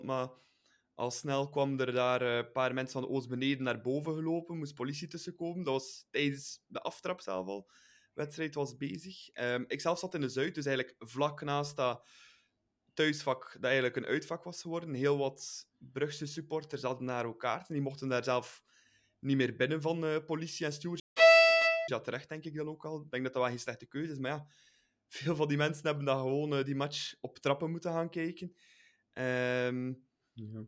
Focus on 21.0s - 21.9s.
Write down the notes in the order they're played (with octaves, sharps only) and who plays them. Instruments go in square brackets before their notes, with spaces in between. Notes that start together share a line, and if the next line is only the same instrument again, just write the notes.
[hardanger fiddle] E5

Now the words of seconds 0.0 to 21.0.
Maar al snel kwam er daar een paar mensen van de Oost beneden naar boven gelopen. Moest politie tussenkomen. Dat was tijdens de aftrap zelf al. Wedstrijd was bezig. Um, ik zelf zat in de Zuid, dus eigenlijk vlak naast dat thuisvak dat eigenlijk een uitvak was geworden. Heel wat Brugse supporters hadden naar elkaar. En die mochten daar zelf niet meer binnen van uh, politie en stewards.